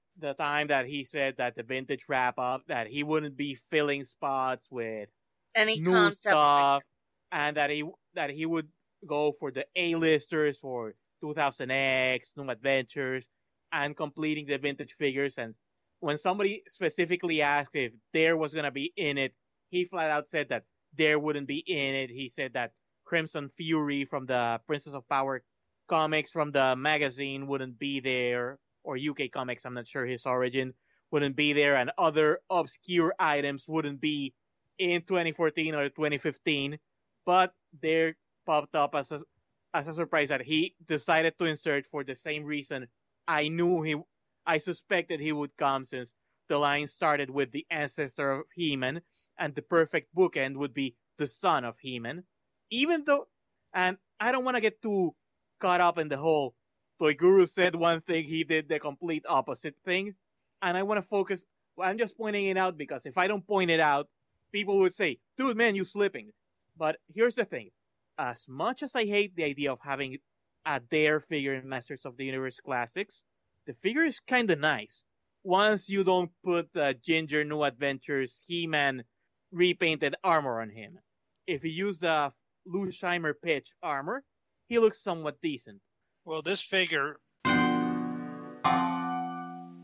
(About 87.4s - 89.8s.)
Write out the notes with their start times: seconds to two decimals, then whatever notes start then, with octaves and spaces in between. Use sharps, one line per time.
87.45 B2 D3 F3 C5 F#5 G5
88.64 F3 C4 F#5 D6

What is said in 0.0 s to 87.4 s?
the time that he said that the vintage wrap up that he wouldn't be filling spots with Any new concept stuff, and that he that he would go for the A-listers for 2000X, New Adventures, and completing the vintage figures. And when somebody specifically asked if Dare was gonna be in it, he flat out said that Dare wouldn't be in it. He said that Crimson Fury from the Princess of Power comics from the magazine wouldn't be there, or UK comics, I'm not sure his origin, wouldn't be there, and other obscure items wouldn't be in 2014 or 2015, but they popped up as a, as a surprise that he decided to insert for the same reason I knew he, I suspected he would come since the line started with the ancestor of He-Man, and the perfect bookend would be the son of He-Man. Even though, and I don't want to get too caught up in the whole Toy Guru said one thing, he did the complete opposite thing, and I want to focus. I'm just pointing it out because if I don't point it out, people would say, "Dude, man, you're slipping." But here's the thing: as much as I hate the idea of having a Dare figure in Masters of the Universe Classics, the figure is kind of nice. Once you don't put the Ginger New Adventures He-Man repainted armor on him. If you use the Lou Scheimer pitch armor, he looks somewhat decent. Well, this figure